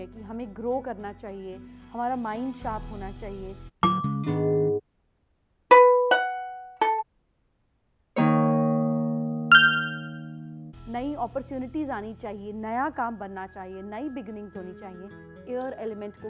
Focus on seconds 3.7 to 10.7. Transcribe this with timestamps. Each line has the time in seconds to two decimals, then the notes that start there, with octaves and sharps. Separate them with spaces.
3.83 D1 D#2 F#3 D6
4.04 C#3 G#3
4.26 G#2 D#3 B3 D4
5.71 B4
6.11 F#5
6.81 A4
8.16 D#3 A#3 C#5
9.52 F6 G6